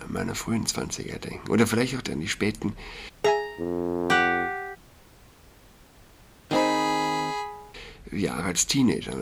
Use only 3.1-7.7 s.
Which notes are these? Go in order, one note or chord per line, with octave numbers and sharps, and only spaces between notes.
G#4 E5 G#5 A#5
F2
G4 F#5
D#3 C4 D#4 G#4 B5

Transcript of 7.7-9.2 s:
Jahre als Teenager,